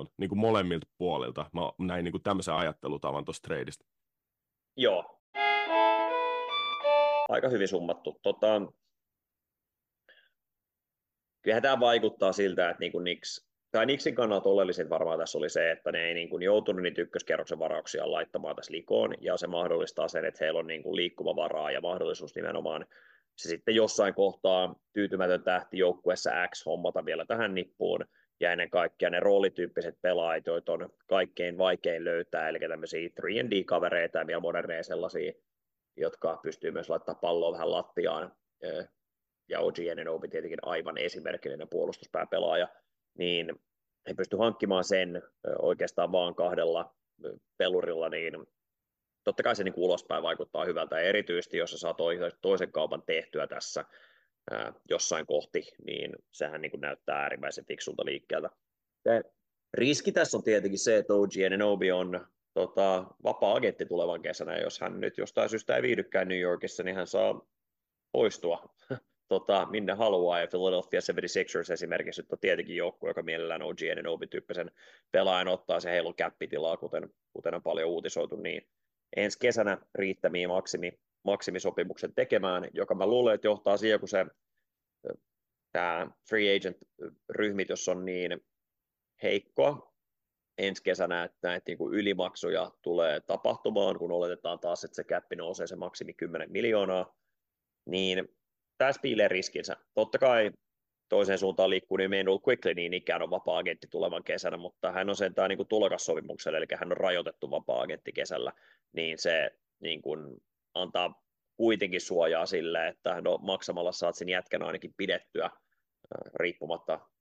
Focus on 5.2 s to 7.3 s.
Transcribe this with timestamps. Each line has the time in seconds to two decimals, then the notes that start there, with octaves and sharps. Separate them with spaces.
5.36 G#4 F5
5.68 E4 A4
6.09 B4
6.50 D6
6.82 D5 A5